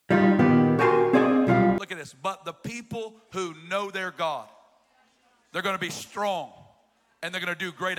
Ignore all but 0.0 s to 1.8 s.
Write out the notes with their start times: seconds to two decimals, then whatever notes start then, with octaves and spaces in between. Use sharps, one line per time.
0.11 G3 D#4 F4
0.39 A#2 D#3 B3 G4
0.79 F#4 G4 A#4 G#5 A5 C6
1.13 C4 G#4 D5 D#5 F5 G#5
1.47 B1 G3 F4 F5